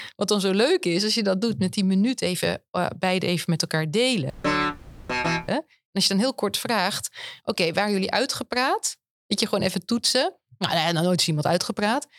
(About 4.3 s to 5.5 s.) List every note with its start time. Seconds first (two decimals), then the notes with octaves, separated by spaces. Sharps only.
4.44 D3 F#3
5.09 B2
5.24 B2 E3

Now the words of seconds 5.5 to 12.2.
En als je dan heel kort vraagt, oké, waren jullie uitgepraat? Weet je, gewoon even toetsen. Nou, nee, nooit is iemand uitgepraat.